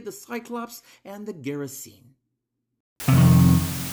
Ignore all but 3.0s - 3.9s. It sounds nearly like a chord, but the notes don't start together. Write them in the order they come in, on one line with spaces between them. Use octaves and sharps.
C3 F2 D#3